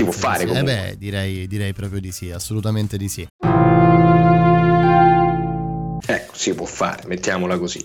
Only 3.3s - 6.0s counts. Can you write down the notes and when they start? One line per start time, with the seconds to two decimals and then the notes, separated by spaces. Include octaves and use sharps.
3.43 A1 C3 E3 F4
4.83 G5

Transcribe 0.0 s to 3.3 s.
Si può fare. Eh beh, direi, direi proprio di sì, assolutamente di sì.